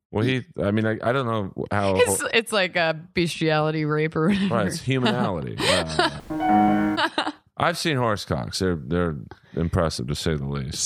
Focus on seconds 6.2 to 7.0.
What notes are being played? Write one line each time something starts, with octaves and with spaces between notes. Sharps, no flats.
D#3
F#5
G#2
D#3